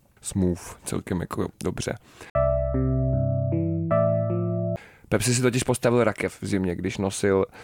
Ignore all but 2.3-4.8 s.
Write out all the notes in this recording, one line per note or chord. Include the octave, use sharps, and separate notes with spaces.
C2 D5 E5
C3
G2
E3
A2 D5 E5
F3